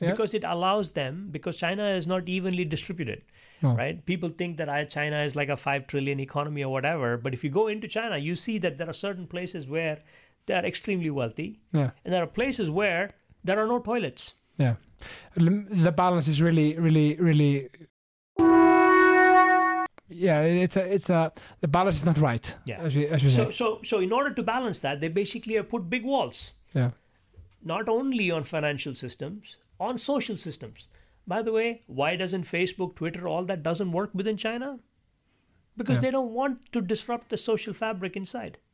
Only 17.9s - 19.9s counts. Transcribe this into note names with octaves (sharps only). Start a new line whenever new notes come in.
E4 F#4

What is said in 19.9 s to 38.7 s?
Yeah. It's a. It's a. The balance is not right. Yeah. As we as we say. so so so in order to balance that they basically have put big walls yeah. not only on financial systems on social systems by the way why doesn't facebook twitter all that doesn't work within china because Yeah. they don't want to disrupt the social fabric inside